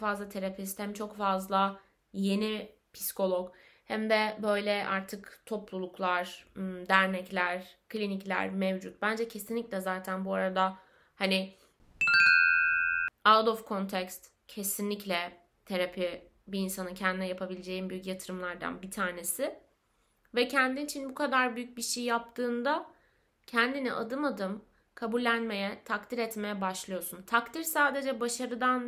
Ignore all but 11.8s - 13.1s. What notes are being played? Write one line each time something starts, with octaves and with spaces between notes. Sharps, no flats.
E7
F6
G6
D#7
F#6